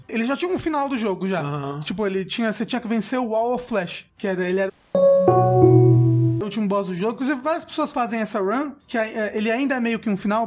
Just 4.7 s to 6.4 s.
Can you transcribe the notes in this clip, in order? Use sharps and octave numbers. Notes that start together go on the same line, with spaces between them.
F#3 C#5
B2 F#4
B2 E4
B2